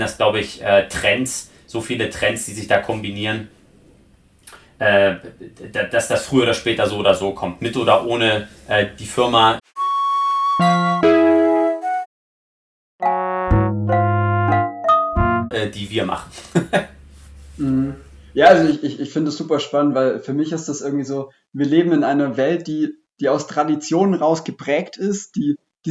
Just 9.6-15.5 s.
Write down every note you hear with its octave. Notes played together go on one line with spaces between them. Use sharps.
C#6
F3 F5 B6
E4 G#4 E5
F#5
F#3 F5 G#5
G#2 E4 B4
F4 C5 F5
D4 A#4 F5
E5 D#6
F#2 A#2 F4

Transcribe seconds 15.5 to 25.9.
äh, die wir machen. mhm. Ja, also ich, ich, ich finde es super spannend, weil für mich ist das irgendwie so, wir leben in einer Welt, die, die aus Traditionen raus geprägt ist, die, die